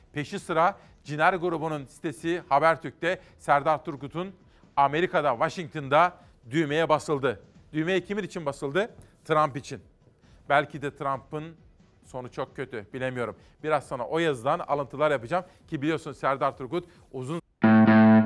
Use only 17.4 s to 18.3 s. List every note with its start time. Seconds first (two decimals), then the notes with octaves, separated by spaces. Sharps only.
17.64 A2
17.87 A2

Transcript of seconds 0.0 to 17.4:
Peşi sıra Ciner grubunun sitesi Habertürk'te Serdar Turgut'un Amerika'da, Washington'da düğmeye basıldı. Düğmeye kimin için basıldı? Trump için. Belki de Trump'ın sonu çok kötü bilemiyorum. Biraz sonra o yazıdan alıntılar yapacağım ki biliyorsun Serdar Turgut uzun